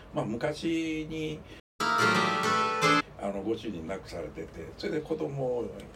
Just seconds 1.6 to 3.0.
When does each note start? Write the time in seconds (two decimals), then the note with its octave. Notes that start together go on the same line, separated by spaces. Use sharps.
1.80 A#3 D#4 E4
1.98 F#3 A3 D#4 F4 G4 D5
2.15 G3 D5 E5
2.43 A3 A4 B4
2.82 D4 G#4 A4 C5 D5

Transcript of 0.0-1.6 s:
まあ、昔に